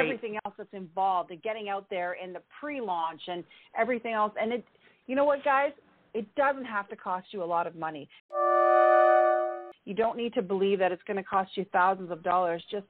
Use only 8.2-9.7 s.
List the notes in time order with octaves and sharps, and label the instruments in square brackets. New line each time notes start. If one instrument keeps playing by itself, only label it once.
[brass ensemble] F4 D5 D#5 F#5